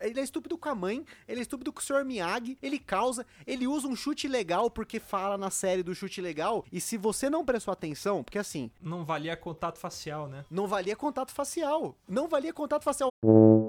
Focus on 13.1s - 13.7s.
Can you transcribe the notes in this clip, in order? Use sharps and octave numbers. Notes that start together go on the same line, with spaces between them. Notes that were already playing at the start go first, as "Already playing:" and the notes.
A2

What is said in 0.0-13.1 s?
Ele é estúpido com a mãe, ele é estúpido com o Sr. Miyagi, ele causa, ele usa um chute legal porque fala na série do chute legal. E se você não prestou atenção, porque assim, Não valia contato facial, né? não valia contato facial. Não valia contato facial.